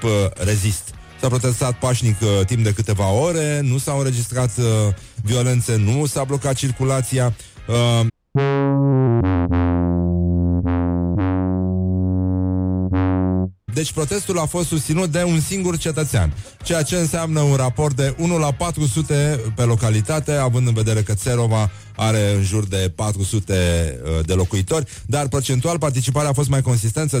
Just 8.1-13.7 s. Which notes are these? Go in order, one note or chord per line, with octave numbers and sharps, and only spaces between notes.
C#3
C3
A#2
F#2
F2
F2
F2
G#2
F#2
F#2